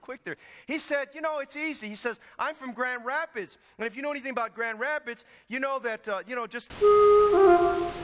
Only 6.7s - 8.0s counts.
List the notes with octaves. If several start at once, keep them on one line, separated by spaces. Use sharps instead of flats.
G#4
F4
G4
F4